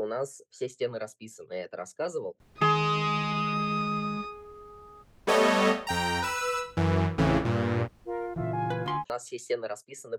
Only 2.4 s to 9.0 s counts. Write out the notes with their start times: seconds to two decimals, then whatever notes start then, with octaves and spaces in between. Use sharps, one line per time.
2.61 D#3 G#3 G#4 C6 D#6
5.27 G3 A3 B3 A4 C#5 D#5
5.87 F2 G5 A#5
6.22 B4 E6
6.77 F#2 E3
7.18 A1 F2 A2 C#3 E3
7.45 G2 A#2
8.06 F4 A#4
8.36 A#2 C#3 E3 F4 E5
8.53 G#5
8.70 B4
8.86 D2 C6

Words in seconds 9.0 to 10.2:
У нас все стены расписаны